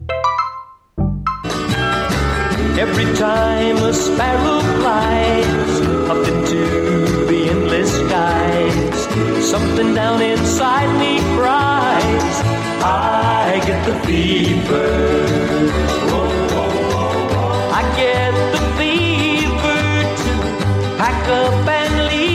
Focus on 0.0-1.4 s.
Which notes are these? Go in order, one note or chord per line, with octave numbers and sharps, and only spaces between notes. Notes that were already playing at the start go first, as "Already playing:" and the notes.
Already playing: E2 B2
C5 E5
B5 D6
C6 E6
A1 G2 D3 G3
C6 E6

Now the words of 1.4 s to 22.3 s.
Every time a sparrow flies up into the endless skies, something down inside me cries. I get the fever. I get the fever